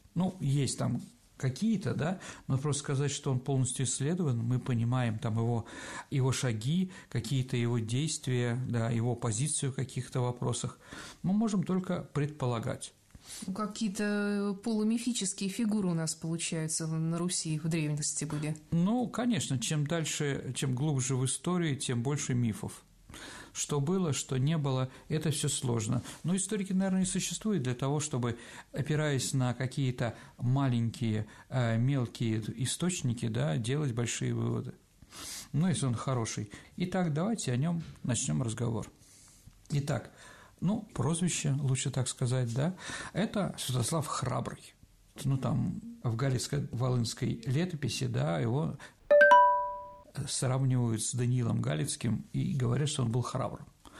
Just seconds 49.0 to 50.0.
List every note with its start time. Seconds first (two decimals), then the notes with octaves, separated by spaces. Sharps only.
49.11 D5
49.21 G6
49.31 B5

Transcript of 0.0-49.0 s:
Ну, есть там какие-то, да, но просто сказать, что он полностью исследован, мы понимаем там его, его шаги, какие-то его действия, да, его позицию в каких-то вопросах, мы можем только предполагать. Ну, какие-то полумифические фигуры у нас, получается, на Руси в древности были. Ну, конечно, чем дальше, чем глубже в истории, тем больше мифов. Что было, что не было, это все сложно. Но историки, наверное, и существуют для того, чтобы, опираясь на какие-то маленькие, э, мелкие источники, да, делать большие выводы. Ну, если он хороший. Итак, давайте о нем начнем разговор. Итак, ну, прозвище, лучше так сказать, да, это Святослав Храбрый. Ну, там в Галицко-Волынской летописи, да, его